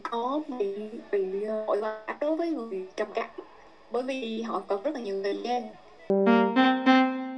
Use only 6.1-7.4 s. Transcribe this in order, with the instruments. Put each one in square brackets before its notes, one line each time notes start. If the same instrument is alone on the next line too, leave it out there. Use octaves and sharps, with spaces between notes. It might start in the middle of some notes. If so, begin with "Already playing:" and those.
Already playing: [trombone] G3
[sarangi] A#3
C4
C4